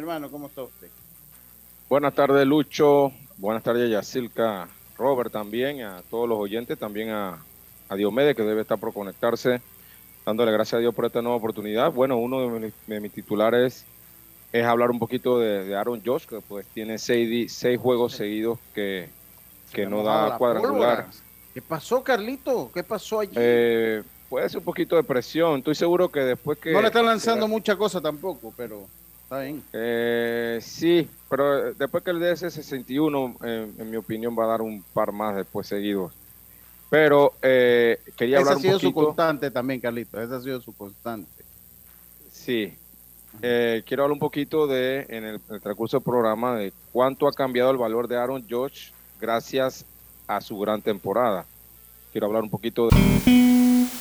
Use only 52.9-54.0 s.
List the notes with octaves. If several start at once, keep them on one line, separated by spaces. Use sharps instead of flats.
E1 G3
B3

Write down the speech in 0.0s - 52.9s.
hermano. ¿Cómo está usted? Buenas tardes, Lucho. Buenas tardes, Yacilca. Robert también, a todos los oyentes, también a, a Diomedes, que debe estar por conectarse. Dándole gracias a Dios por esta nueva oportunidad. Bueno, uno de mis titulares es hablar un poquito de, Aaron Josh, que pues tiene seis, seis juegos seguidos que, que no da cuadrangular. ¿Qué pasó, Carlito? ¿Qué pasó allí? Eh, puede ser un poquito de presión. Estoy seguro que después que... No le están lanzando mucha cosa tampoco, pero está bien. Eh, sí, pero después que el DS61, en mi opinión, va a dar un par más después seguidos. Pero eh, quería hablar un poquito... Esa ha sido su constante también, Carlito. Esa ha sido su constante. Sí, eh, quiero hablar un poquito de, en el, transcurso del programa, de cuánto ha cambiado el valor de Aaron George gracias a su gran temporada. Quiero hablar un poquito